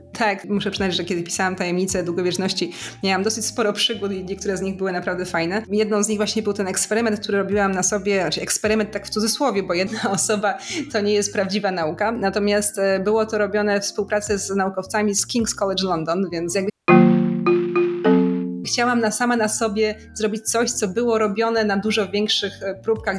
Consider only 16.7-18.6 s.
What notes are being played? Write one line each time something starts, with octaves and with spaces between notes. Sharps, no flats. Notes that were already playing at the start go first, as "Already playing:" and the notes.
D#3 F#3 A#3 F4
F4
F4
F#3 C4 A4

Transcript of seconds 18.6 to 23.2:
chciałam na sama na sobie zrobić coś, co było robione na dużo większych e, próbkach,